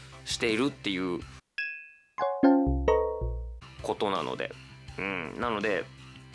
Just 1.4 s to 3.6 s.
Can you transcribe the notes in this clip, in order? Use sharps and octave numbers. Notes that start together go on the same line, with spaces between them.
G#6 D#7 E7
C#5 F#5 G#5 C6
C#4 F4 C5 F5 G5 A5
C2
A4 B4 C5 D#5 A#5 C#6
A#1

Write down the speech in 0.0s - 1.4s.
しているっていう